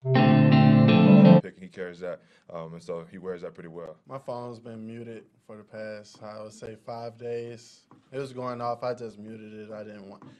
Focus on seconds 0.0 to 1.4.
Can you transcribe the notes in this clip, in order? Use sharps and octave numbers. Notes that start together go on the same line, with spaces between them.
C3
A#2 D3 A3 C4
D3 A3 C4
D3 F3 A3 C4
G3
G3
D3 F3 A3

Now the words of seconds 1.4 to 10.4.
pick, and he carries that, um, and so he wears that pretty well. My phone's been muted for the past, I would say, five days. It was going off. I just muted it. I didn't want.